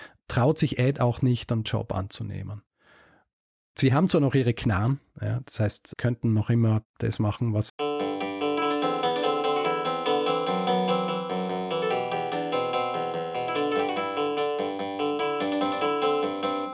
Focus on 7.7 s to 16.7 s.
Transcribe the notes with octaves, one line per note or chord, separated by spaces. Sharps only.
D3
G2
G2 G4
D3
D3 E4
D4
E2 C4
E2 B3
D4
D3 C4
D3 C4
F#4
E2 E4
E2 C4
D3 B3
E3 C4
F#2 C4
F#2 B3
E3 C4
E3
F#2
F#2
E3
A4
B2 G4
E2 G4
E2 D4
B2 C4
B2 C4
E2
E2
B2
E4
D3 D4
A4
G2 G4
F#4
G2 E4
D3
D3 D4
G2
G2
D3
D3 E4
G2 D4
D4
G2 C4
D4
D3 E4
D3 C4
G2
G2 C4